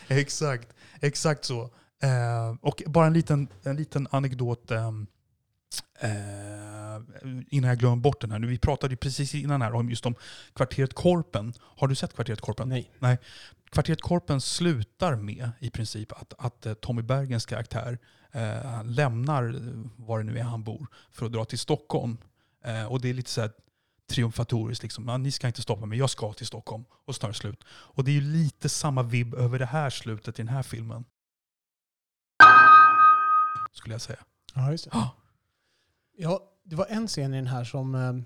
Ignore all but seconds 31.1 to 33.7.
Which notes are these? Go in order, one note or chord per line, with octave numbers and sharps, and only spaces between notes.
D#6 G6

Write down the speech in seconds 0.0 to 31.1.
exakt, exakt så. Eh, och bara en liten, en liten anekdot eh, innan jag glömmer bort den här. Vi pratade ju precis innan här om just om kvarteret Korpen. Har du sett kvarteret Korpen? Nej. Kvarteret Korpen slutar med i princip att, att eh, Tommy Bergens karaktär eh, lämnar eh, var det nu är han bor för att dra till Stockholm. Eh, och det är lite så här triumfatoriskt. Liksom. Ja, ni ska inte stoppa mig, jag ska till Stockholm. Och det slut. Och det är ju lite samma vibb över det här slutet i den här filmen